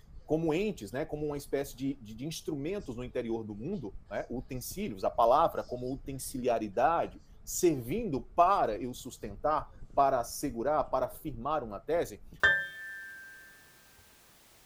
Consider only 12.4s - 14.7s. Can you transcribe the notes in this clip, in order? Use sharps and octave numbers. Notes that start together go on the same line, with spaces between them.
G6 A6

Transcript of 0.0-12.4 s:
como entes, né, como uma espécie de, de, de instrumentos no interior do mundo, né, utensílios, a palavra como utensiliaridade, servindo para eu sustentar, para assegurar, para afirmar uma tese,